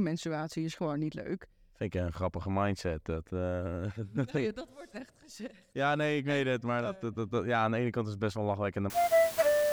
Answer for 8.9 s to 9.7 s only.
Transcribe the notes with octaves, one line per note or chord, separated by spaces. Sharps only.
F5
E5
E5
D5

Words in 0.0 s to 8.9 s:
Menstruatie is gewoon niet leuk. Vind ik een grappige mindset. Dat, uh... nee, dat wordt echt gezegd. Ja, nee, ik weet het. Maar dat, dat, dat, ja, aan de ene kant is het best wel een lachwekkende